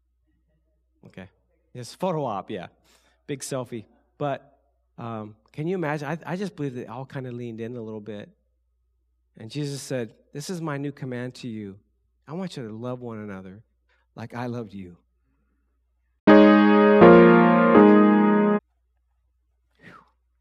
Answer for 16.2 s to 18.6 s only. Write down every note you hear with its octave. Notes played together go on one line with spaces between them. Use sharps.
G#3 D#4 G#4 C#5
F3 A#3 F4 A#4 C#5
G#3 D#4 G#4